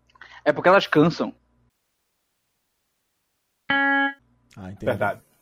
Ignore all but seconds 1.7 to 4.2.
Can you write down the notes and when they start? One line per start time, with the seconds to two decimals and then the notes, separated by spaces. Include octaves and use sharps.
3.70 C#4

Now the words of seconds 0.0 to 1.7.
É porque elas cansam.